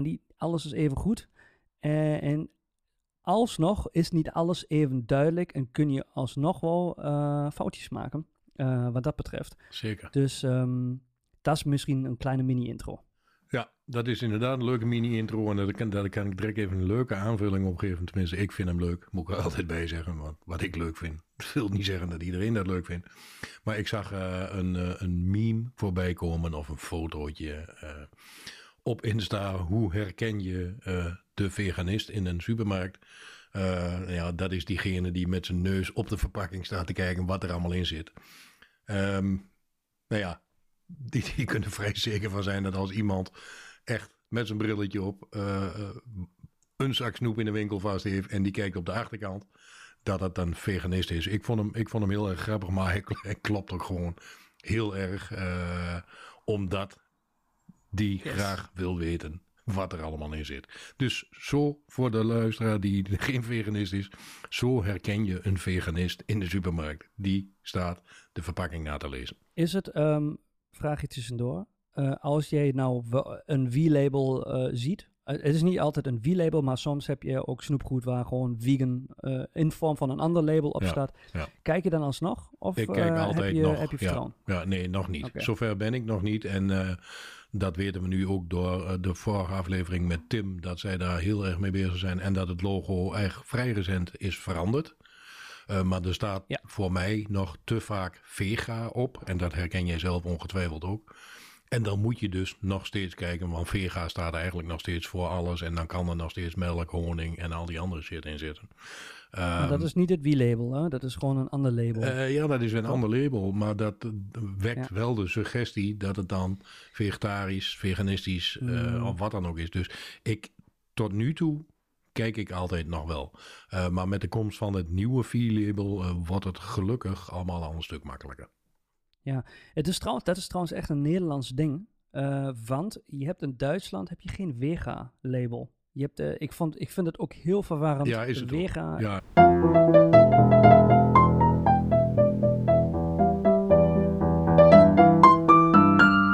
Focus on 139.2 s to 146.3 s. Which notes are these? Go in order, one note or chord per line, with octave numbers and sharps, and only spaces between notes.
F2 F5
E3
E5
E3
D5
E1 E5
F5
E1
E5
E1 F5
E5
E1 F5
E2 C6
E2 A#5
E1 G5
E1 E5
E1 D5
E1 D5
E2 E5
E2
G3 F5
G3 E5
E2 D5
G3
E2
E2
D5
G2 E5
E3 F5
E3 C6
E3 D6
G2 E6
G2 F6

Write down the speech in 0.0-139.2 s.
niet alles is even goed. En alsnog is niet alles even duidelijk en kun je alsnog wel foutjes maken wat dat betreft. Zeker. Dus ehm, dat is misschien een kleine mini-intro. Ja, dat is inderdaad een leuke mini-intro. En daar kan, daar kan ik direct even een leuke aanvulling op geven. Tenminste, ik vind hem leuk. Moet ik er altijd bij zeggen. Wat, wat ik leuk vind. Dat wil niet zeggen dat iedereen dat leuk vindt. Maar ik zag eh, een, eh, een meme voorbij komen. Of een fotootje eh, op Insta. Hoe herken je de veganist in een supermarkt? Ja, dat is diegene die met zijn neus op de verpakking staat te kijken wat er allemaal in zit. Ehm, nou ja, die, die kunnen vrij zeker van zijn dat als iemand echt met zijn brilletje op eh, eh, een zak snoep in de winkel vast heeft en die kijkt op de achterkant, dat het een veganist is. Ik vond hem, ik vond hem heel erg grappig, maar hij, hij klopt ook gewoon heel erg, eh, omdat die graag wil weten wat er allemaal in zit. Dus zo voor de luisteraar die geen veganist is, zo herken je een veganist in de supermarkt. Die staat de verpakking na te lezen. Is het, ehm vraag je tussendoor, eh, als jij nou een V-label eh, ziet, eh, het is niet altijd een V-label, maar soms heb je ook snoepgoed waar gewoon vegan in vorm van een ander label op Ja, staat. ja. Kijk je dan alsnog? Of Ik kijk altijd heb je, nog. heb je ja. vertrouwen? Ja, nee, nog niet. Zover ben ik nog niet. En dat weten we nu ook door de vorige aflevering met Tim. Dat zij daar heel erg mee bezig zijn. En dat het logo echt vrij recent is veranderd. Eh, maar er staat Ja. voor mij nog te vaak vega op. En dat herken jij zelf ongetwijfeld ook. En dan moet je dus nog steeds kijken, want vega staat eigenlijk nog steeds voor alles. En dan kan er nog steeds melk, honing en al die andere shit in zitten. Maar Ehm, dat is niet het V-label, hè? dat is gewoon een ander label. eh, ja, dat is een ander label, maar dat eh, wekt Ja. wel de suggestie dat het dan vegetarisch, veganistisch eh, Mm. of wat dan ook is. Dus ik, tot nu toe kijk ik altijd nog wel. Eh, maar met de komst van het nieuwe V-label eh, wordt het gelukkig allemaal al een stuk makkelijker. Het is trouwens, dat is trouwens echt een Nederlands ding. eh, want je hebt in Duitsland heb je geen Vega-label. Je hebt, ik, vond, ik vind het ook heel verwarrend. Ja, is het. Vega Ja,